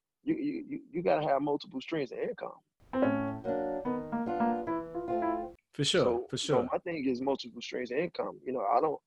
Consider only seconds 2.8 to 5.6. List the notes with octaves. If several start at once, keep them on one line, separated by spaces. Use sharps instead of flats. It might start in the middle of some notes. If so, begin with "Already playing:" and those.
C4
A2 C#4
F#3 A#3 D4
D#3 B3
A#3
G3 B3 D4 F4
A#3
E3 E4
F4
A3 C4 F4
E4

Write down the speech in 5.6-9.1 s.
For sure. so, for you know, sure. my thing is multiple streams of income. You know, I don't.